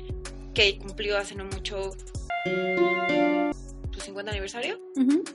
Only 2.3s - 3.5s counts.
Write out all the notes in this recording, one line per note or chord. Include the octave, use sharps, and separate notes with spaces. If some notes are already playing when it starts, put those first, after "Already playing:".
Already playing: F5
F#3
F4
D4